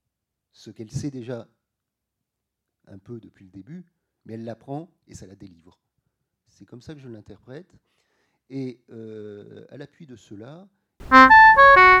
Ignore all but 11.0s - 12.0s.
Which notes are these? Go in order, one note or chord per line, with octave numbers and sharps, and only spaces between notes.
C4
A5
C#5
F#4